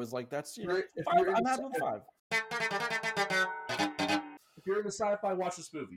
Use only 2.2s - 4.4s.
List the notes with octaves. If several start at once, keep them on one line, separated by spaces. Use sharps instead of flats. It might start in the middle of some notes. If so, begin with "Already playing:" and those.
A3
A#3
A3
G3
A#3
A3
A3
G3
F#3
A#2
G2
F#2
G2